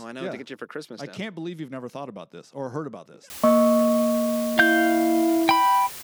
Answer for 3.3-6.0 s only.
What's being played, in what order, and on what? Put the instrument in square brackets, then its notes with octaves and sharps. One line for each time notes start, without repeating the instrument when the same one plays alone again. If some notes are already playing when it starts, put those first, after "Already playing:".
[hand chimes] A#3 D#5 C#6
[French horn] E4 [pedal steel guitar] F5 G6
[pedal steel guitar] G5 B5